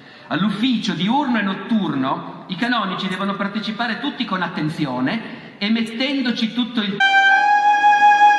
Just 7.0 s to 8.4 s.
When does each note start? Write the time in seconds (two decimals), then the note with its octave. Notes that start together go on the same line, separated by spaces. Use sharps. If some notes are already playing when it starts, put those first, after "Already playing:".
Already playing: G5
7.32 G#5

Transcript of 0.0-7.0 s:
All'ufficio diurno e notturno i canonici devono partecipare tutti con attenzione e mettendoci tutto il